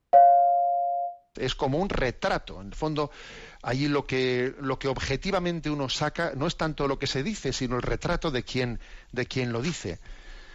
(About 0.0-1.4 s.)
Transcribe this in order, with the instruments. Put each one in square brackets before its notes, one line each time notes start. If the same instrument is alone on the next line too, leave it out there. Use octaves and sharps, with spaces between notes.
[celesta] C#5 F5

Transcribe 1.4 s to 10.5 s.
Es como un retrato. En el fondo allí lo que lo que objetivamente uno saca no es tanto lo que se dice sino el retrato de quien de quien lo dice